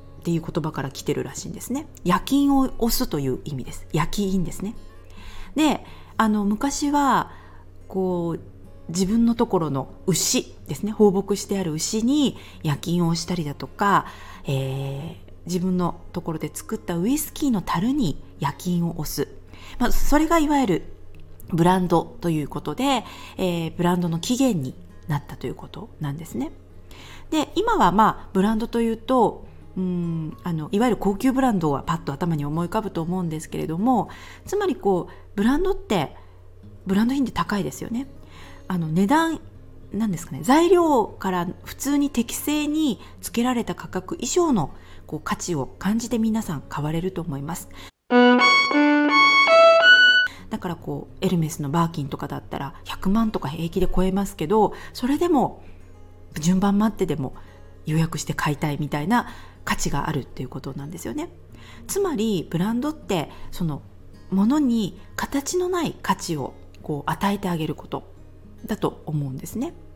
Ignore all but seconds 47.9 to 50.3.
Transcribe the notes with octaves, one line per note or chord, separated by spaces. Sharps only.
B3
C#6
D4
C#6
E5
F#6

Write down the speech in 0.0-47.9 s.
っていう言葉から来てるらしいんですね。夜勤を押すという意味です。夜勤ですね。であの昔はこう自分のところの牛ですね。放牧してある牛に夜勤をしたりだとか、えー、自分のところで作ったウイスキーの樽に夜勤を押す、まあ、それがいわゆるブランドということで、えー、ブランドの起源になったということなんですね。で今はまあブランドというとうんあのいわゆる高級ブランドはパッと頭に思い浮かぶと思うんですけれどもつまりこうブランドってブランド品って高いですよね。あの値段なんですかね材料から普通に適正につけられた価格以上のこう価値を感じて皆さん買われると思います。